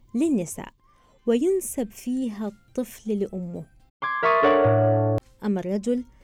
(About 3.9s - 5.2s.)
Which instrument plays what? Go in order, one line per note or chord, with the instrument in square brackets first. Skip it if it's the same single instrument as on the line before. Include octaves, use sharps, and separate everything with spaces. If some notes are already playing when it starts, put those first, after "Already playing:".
[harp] C6 D6 G#6
A#4 E5 C6 C#6 D#6 A6
D4 A4 A#4 C#5 D5 F#5
A2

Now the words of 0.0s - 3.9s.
للنساء وينسب فيها الطفل لأمه.